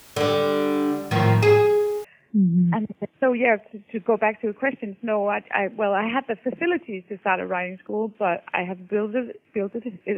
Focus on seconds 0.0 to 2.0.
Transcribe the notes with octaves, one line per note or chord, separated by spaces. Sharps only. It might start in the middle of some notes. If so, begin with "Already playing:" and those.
D3 G3
A2 D#3 F3
G#4